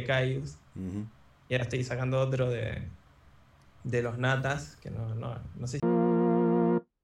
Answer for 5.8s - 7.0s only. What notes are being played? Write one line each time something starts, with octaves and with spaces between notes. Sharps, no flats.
F3 A#3